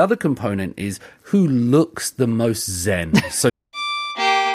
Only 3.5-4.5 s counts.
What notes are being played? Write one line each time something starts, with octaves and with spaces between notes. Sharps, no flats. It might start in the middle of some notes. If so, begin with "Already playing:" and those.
D6
A#3 G4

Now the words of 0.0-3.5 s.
other component is who looks the most zen. So